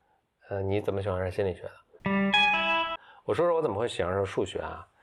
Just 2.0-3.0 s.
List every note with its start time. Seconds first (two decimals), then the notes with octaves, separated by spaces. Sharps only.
2.06 G3
2.34 G#5
2.54 E4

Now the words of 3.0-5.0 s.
我说说我怎么会喜欢上数学啊？